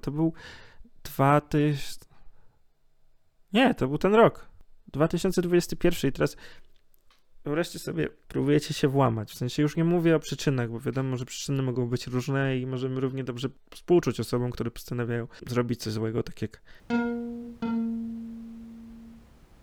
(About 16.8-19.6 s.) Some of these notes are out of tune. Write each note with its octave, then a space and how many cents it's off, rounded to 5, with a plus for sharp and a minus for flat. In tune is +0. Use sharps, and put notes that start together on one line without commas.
A#3 +25
A#3 -35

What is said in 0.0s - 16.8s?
to był 2000... Nie, to był ten rok. 2021 i teraz wreszcie sobie próbujecie się włamać. W sensie już nie mówię o przyczynach, bo wiadomo, że przyczyny mogą być różne i możemy równie dobrze współczuć osobom, które postanawiają zrobić coś złego, tak jak